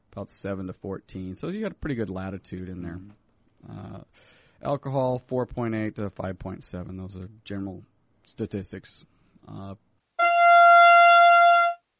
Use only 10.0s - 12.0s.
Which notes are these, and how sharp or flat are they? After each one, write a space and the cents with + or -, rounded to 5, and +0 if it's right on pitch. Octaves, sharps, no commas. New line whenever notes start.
F5 -20